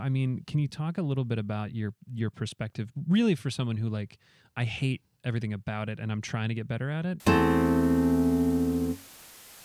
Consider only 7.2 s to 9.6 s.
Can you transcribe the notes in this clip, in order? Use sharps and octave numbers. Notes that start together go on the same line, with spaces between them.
E2 A3 C4 E4 C5 A5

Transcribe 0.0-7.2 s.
I mean can you talk a little bit about your your perspective really for someone who like i hate everything about it and i'm trying to get better at it?